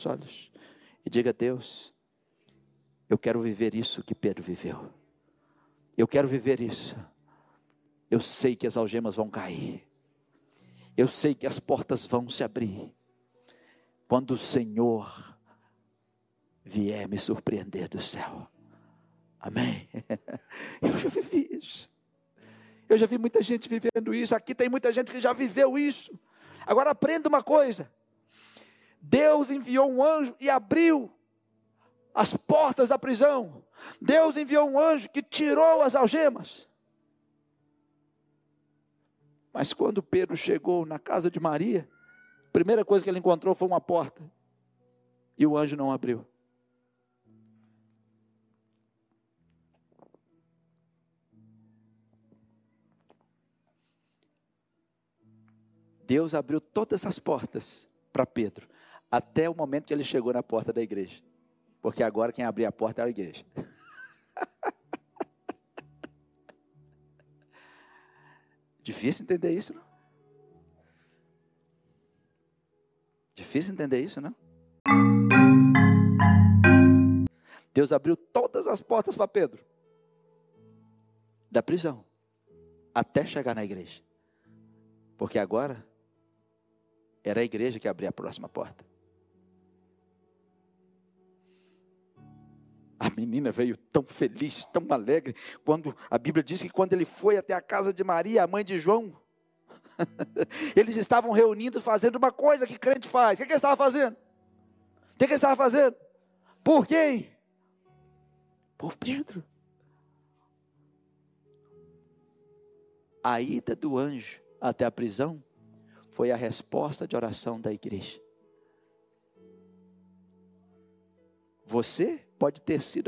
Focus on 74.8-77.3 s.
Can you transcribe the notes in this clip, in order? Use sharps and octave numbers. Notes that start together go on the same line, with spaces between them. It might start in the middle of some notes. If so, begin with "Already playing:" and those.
A#2 G#3 C#4
C#3 G3 C4 G4
G#2 F3 G#3
G2 F3 G#3
D#3 G3 C4 F4